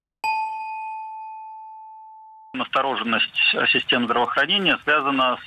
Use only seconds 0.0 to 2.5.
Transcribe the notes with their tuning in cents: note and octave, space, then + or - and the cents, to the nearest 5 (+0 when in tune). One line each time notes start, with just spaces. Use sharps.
A5 -10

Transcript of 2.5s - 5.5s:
настороженность систем здравоохранения связана